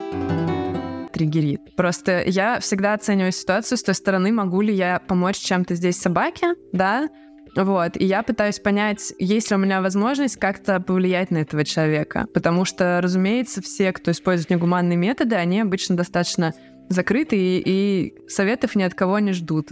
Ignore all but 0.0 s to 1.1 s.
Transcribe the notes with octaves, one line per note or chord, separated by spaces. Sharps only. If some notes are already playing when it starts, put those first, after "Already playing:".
Already playing: E4 G4
F#2
C4
E3 D4
E4
F#2 D4 F#4
F#2
C4 E4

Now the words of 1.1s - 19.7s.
триггерит. Просто я всегда оцениваю ситуацию с той стороны, могу ли я помочь чем-то здесь собаке, да, вот, и я пытаюсь понять, есть ли у меня возможность как-то повлиять на этого человека. Потому что, разумеется, все, кто использует негуманные методы, они обычно достаточно закрыты и, и советов ни от кого не ждут.